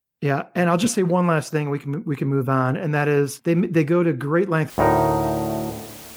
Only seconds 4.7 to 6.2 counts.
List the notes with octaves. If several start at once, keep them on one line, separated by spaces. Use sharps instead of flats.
D2 A2 D#4 A#4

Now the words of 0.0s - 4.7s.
Yeah, and I'll just say one last thing. We can we can move on, and that is they they go to great length